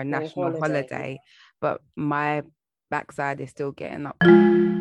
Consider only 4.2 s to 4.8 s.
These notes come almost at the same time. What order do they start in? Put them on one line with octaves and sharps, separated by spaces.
F3 F4 G#3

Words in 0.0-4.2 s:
a national holiday. holiday, but my backside is still getting up